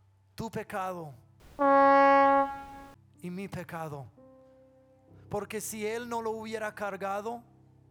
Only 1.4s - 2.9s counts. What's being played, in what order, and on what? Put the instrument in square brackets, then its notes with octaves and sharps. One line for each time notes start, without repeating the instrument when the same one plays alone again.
[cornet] C#4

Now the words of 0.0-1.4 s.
tu pecado